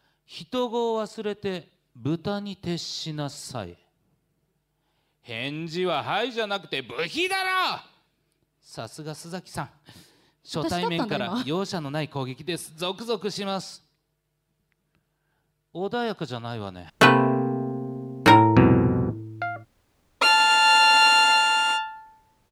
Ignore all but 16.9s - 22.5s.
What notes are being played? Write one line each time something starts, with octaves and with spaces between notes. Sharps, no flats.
C3 A3 A#3 C4 B4
A2 A#4
C2 F2 B2
F5
A5 F6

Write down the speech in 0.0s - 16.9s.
人語を忘れて豚に徹しなさい。返事は「はい」じゃなくて「部費だろ!」さすが須崎さん。初対面から容赦のない攻撃です。ゾクゾクします。穏やかじゃないわね。